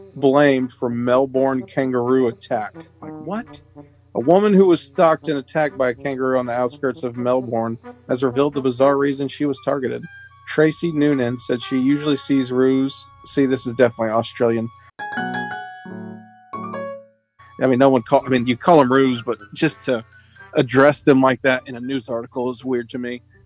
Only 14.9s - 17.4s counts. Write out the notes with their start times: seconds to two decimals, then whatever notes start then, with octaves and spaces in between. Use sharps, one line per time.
14.99 G#5 G#6
15.12 G#6
15.16 B2 F#3 F#5 F#6
15.34 G#5 G#6
15.51 F#5 F#6
15.85 A2 F#3
16.53 A2 F#3 C#6
16.63 D6
16.73 C#5 C#6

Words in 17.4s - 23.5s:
I mean, no one call. I mean, you call them roos, but just to address them like that in a news article is weird to me.